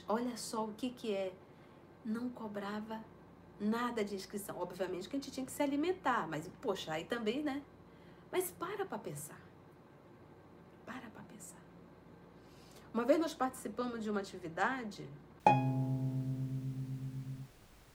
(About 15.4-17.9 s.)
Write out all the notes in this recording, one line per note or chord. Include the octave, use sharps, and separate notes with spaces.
C#2 C3 G#5